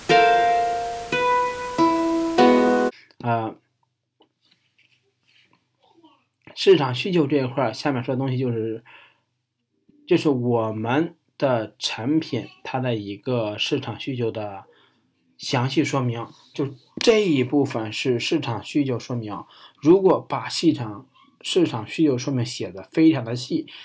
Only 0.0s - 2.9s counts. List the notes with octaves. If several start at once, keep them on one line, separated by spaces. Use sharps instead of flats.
A4 A#4 C5 F5
B4
E4
G#3 B3 F#4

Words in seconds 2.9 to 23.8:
呃，市场需求这一块下面说的东西就是，就是我们的产品它的一个市场需求的。详细说明，就这一部分是市场需求说明。如果把市场市场需求说明写的非常的细，